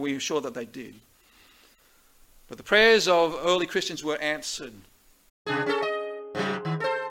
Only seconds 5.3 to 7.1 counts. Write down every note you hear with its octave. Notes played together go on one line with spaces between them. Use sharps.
C3 D4 G#4
C#4 A4
D#5
G#2 C#3 F#3
D#3
A4 C5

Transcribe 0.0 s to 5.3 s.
We're sure that they did. But the prayers of early Christians were answered.